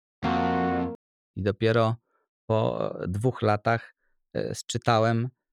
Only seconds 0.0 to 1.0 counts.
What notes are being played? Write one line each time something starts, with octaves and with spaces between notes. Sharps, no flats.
F2 A#3 F#4